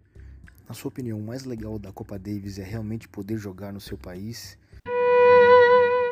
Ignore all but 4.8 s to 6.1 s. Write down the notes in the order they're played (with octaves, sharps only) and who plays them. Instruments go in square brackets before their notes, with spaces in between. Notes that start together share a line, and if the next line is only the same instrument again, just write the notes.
[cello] B4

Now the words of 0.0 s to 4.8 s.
Na sua opinião, o mais legal da Copa Davis é realmente poder jogar no seu país